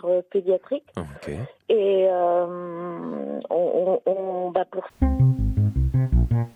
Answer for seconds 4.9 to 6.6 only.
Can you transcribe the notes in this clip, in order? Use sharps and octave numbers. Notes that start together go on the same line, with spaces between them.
C#2 C4
C3
G#1
G#2
C2
C3
A#1
A#2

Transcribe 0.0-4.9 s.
euh, pédiatrique. Ok. Et euh, on, on- bah pour